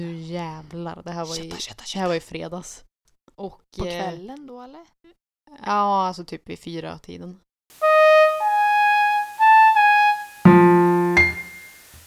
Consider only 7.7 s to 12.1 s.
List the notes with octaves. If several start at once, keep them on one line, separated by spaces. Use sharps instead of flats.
D#5
G#5
A5
G#5
F3
C7